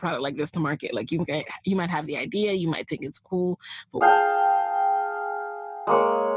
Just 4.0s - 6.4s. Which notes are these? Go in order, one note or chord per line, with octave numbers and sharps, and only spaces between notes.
G#4 F5 G5 A5
G#3 A#3 C#5